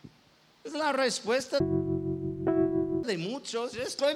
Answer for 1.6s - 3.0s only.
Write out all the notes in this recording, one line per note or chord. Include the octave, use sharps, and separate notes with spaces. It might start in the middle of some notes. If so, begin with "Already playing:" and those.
Already playing: F#2 C#3 F#3 E4 F#4
E4 F#4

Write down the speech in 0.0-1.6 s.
Es la respuesta